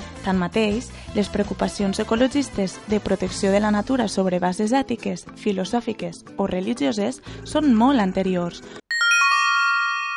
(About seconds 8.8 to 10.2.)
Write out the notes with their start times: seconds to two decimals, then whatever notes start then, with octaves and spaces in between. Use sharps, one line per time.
8.91 A#6
9.01 F6
9.11 D#7
9.21 C#6
9.31 D6